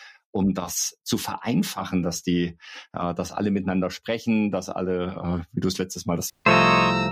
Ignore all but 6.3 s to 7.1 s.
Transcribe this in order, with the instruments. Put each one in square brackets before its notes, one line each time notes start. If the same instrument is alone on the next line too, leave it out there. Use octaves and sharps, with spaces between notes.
[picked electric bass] C2 [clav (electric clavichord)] F3 A3 [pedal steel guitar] C5 C#5 D#5 [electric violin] A#5 E6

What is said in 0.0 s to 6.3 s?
um das zu vereinfachen, dass die, äh, dass alle miteinander sprechen, dass alle, äh, wie du es letztes Mal, das